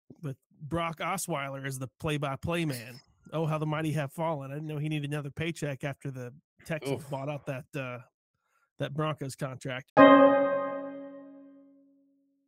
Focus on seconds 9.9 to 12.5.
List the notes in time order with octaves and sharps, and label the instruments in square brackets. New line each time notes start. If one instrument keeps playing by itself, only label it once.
[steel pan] C#4 C5 D#5 G#5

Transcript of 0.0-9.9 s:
with Brock Osweiler as the play-by-play man. Oh, how the mighty have fallen! I didn't know he needed another paycheck after the Texans Oof. bought out that uh, that Broncos contract.